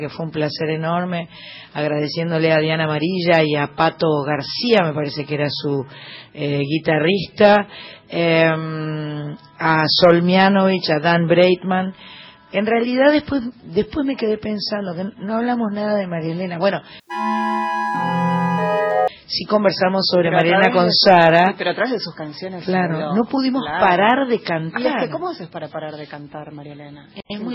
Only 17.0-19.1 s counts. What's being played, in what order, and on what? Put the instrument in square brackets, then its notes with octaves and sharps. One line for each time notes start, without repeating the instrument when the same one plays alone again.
[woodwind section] A3 F4 [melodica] G#5 B5
[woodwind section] C3 E3 F3 [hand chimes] C4 A5
[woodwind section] G#4 D#5 [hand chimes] A4
[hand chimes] C5 F#5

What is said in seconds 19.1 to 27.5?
sí conversamos sobre Pero a María Elena través con de- Sara. Sí, pero atrás de sus canciones. Claro, habló. no pudimos Claro. parar de Y es cantar. que, ¿cómo haces para parar de cantar, María Elena? Es muy